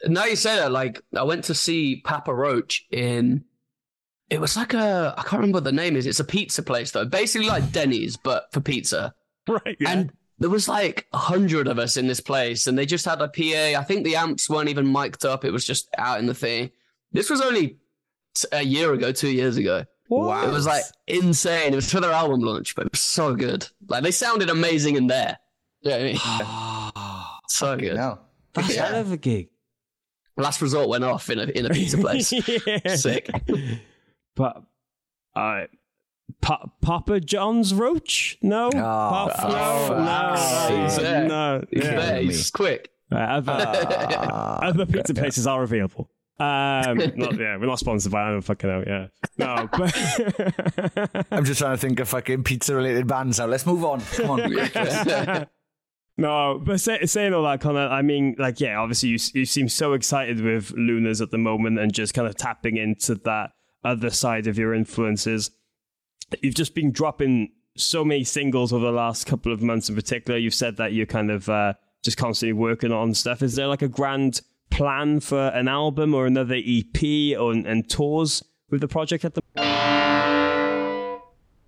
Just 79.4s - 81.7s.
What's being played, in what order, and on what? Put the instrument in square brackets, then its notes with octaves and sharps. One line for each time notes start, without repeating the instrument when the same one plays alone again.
[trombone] D3 [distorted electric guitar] B4 F5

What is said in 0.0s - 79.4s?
Now you say that, like I went to see Papa Roach in. It was like a I can't remember what the name is. It's a pizza place though, basically like Denny's but for pizza. Right. Yeah. And there was like a hundred of us in this place, and they just had a PA. I think the amps weren't even mic'd up; it was just out in the thing. This was only t- a year ago, two years ago. What? It was like insane. It was for their album launch, but it was so good. Like they sounded amazing in there. Yeah, you know I mean? so good. No. that's yeah. hell of a gig. Last resort went off in a in a pizza place. Yeah. Sick. But uh, pa- Papa John's Roach? No, Papa, oh, no, no, he's there. no. Yeah, Yeah. he's quick. Uh, other, other pizza places are available. Um, not, yeah, we're not sponsored by. I don't fucking out, Yeah, no, but I'm just trying to think of fucking pizza related bands now. Let's move on. Come on. no, but say, saying all that, Connor. I mean, like, yeah, obviously you you seem so excited with LUNARS at the moment and just kind of tapping into that other side of your influences. You've just been dropping so many singles over the last couple of months in particular. You've said that you're kind of uh, just constantly working on stuff. Is there like a grand plan for an album or another EP or, and tours with the project at the